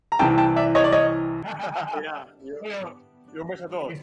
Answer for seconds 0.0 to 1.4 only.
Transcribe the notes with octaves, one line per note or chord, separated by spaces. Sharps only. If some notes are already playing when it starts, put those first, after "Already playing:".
A#5
C2 C3 E3 G5 A5
G5 A5
D5 E5
C#5 D#5
D5
C#5 D#5